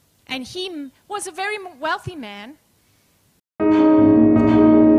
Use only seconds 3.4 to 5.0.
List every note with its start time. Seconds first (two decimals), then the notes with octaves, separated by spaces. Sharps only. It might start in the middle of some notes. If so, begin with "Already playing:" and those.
3.60 G#3 D#4
3.79 C#4
3.98 A#1
4.17 A#2
4.35 A#1 D#4
4.55 G#3
4.73 C#4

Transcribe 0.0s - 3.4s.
And he was a very wealthy man.